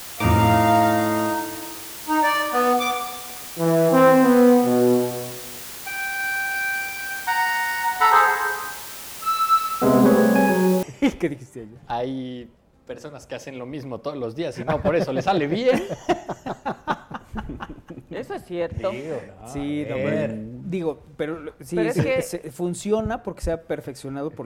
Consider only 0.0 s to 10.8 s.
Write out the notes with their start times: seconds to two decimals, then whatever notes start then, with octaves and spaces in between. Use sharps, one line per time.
0.20 F2 A2 D#4 F5 A#5 D6
2.08 D#4
2.23 D5
2.52 B3
2.79 D6
3.59 E3
3.92 C4
4.23 B3
4.65 B2
5.86 G5
7.27 F#5 A#5
8.01 A4 F#5 A#5 B5
8.12 G#4 A4 C5
9.22 E6
9.82 C3 G#3 B3
10.03 G3 A3 C4 G#4 B4 C#5
10.36 G#5
10.49 F#3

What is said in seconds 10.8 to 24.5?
¿Qué dijiste ayer? Hay personas que hacen lo mismo todos los días y no por eso les sale bien. Eso es cierto. sí, no, ver. pero- digo, pero sí, Pero es sí, que- se- funciona porque se ha perfeccionado por